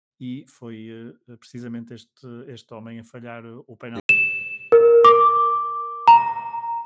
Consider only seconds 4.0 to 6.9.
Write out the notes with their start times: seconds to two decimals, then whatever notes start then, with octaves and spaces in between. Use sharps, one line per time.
4.09 E7
4.72 A#4
5.05 D6
6.08 A#5